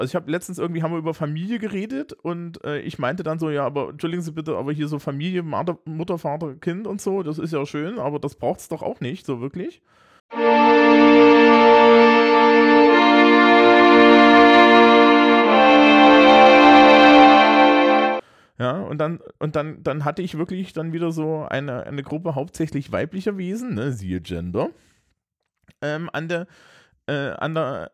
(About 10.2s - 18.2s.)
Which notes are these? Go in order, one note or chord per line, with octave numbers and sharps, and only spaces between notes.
A#3 D4 A4
A#3 D4 F4
A3 D4 F4 C5 G5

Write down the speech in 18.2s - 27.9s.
Ja, und dann, und dann, dann hatte ich wirklich dann wieder so eine, eine Gruppe hauptsächlich weiblicher Wesen, ne, siehe Gender, ähm, an der, äh, an der,